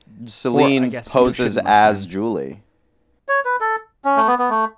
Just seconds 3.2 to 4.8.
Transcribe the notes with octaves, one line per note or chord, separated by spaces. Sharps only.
C#5
B4
A4
C#4
A3
B3
B3
A3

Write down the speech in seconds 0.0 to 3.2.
Celine guess poses as. Julie.